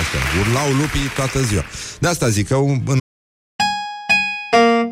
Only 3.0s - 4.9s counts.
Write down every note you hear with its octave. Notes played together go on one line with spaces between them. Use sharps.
G#5
G#5
A#3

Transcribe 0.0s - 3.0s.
astea. Urlau lupii toată ziua. De asta zic că în